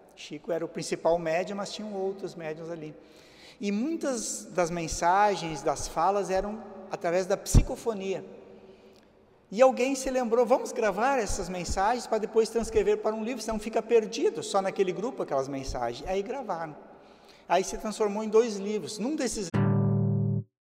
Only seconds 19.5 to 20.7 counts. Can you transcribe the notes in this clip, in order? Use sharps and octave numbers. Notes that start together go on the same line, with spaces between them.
A2 D3 G3